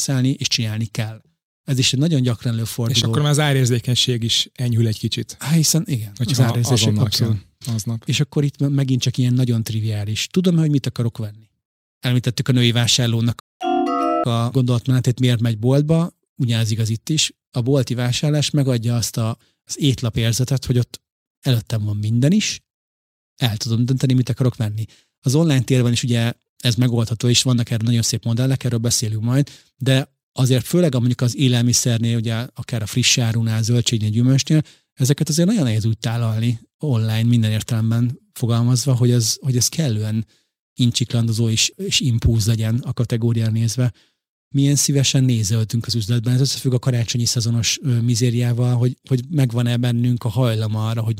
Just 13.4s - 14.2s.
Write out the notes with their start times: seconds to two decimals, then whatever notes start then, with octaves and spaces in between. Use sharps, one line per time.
13.61 C4 D4 F4 F5 F#5
13.86 C#4 B4 F5 D#6 E6
13.99 E4 B4 D#5 F5 E6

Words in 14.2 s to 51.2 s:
a gondolatmenetét, miért megy boltba, ugyanez igaz itt is. A bolti vásárlás megadja azt a, az étlap érzetet, hogy ott előttem van minden is, el tudom dönteni, mit akarok venni. Az online térben is ugye ez megoldható, és vannak erre nagyon szép modellek, erről beszélünk majd, de azért főleg mondjuk az élelmiszernél, ugye akár a friss árunál, zöldségnél, gyümölcsnél, ezeket azért nagyon nehéz úgy tálalni online minden értelemben fogalmazva, hogy ez, hogy ez kellően incsiklandozó és, és impulz legyen a kategórián nézve. Milyen szívesen nézeltünk az üzletben, ez összefügg a karácsonyi szezonos mizériával, hogy, hogy megvan-e bennünk a hajlam arra, hogy